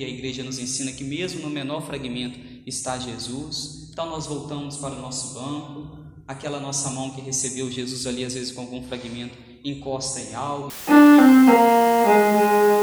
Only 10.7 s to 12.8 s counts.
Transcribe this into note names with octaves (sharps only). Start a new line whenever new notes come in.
D4
C4
A#3
G#3
G#3